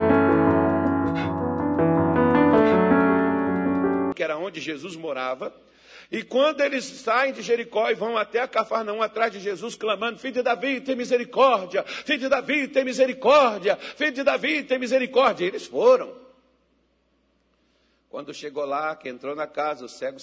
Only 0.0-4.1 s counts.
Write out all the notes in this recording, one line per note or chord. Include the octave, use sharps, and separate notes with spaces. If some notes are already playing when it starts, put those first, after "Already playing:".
Already playing: F#2 E3 A3
C#4
E3
F#2
A3
C#4
E3
F#2
B3
D4
E3
F#2
B3
D4
A3
F#3
C#4
G4
A3
F#3
C#4
G4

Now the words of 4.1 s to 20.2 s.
que era onde Jesus morava. E quando eles saem de Jericó e vão até a Cafarnaum atrás de Jesus, clamando: Filho de Davi, tem misericórdia! Filho de Davi, tem misericórdia! Filho de Davi, tem misericórdia! E eles foram. Quando chegou lá, que entrou na casa, os cegos